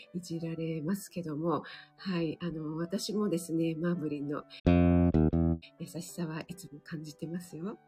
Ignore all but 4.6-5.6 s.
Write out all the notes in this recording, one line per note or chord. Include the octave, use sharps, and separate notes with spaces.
F2
D#2
E2